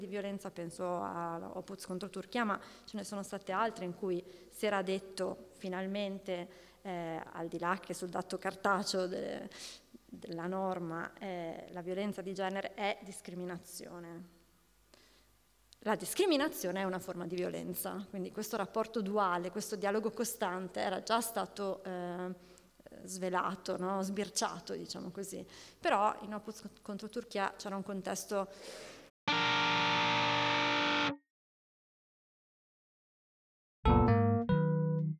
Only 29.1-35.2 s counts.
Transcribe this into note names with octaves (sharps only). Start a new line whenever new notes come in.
D4 A#4
F#1 C#2 F#2 A#2 B3 A4
G#2 A#3
D#3 F#3 B4